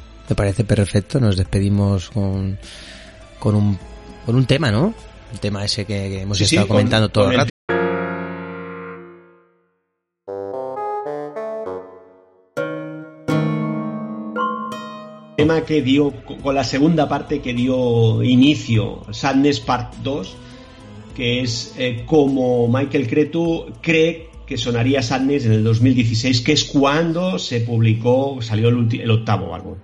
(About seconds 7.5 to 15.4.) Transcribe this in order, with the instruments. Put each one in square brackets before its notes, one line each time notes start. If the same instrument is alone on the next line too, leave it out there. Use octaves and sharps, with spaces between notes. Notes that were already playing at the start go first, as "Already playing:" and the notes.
[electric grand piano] F#2 F3 A#4 G#6
[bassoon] G2
C3
G#4
D3
A3
F#2
[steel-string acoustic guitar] D#3 [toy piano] B4 C#5
[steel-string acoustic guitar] G#2 A3 C#5 [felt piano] D#3 [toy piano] B4
[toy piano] B4 C6 C#6
[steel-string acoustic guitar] D#5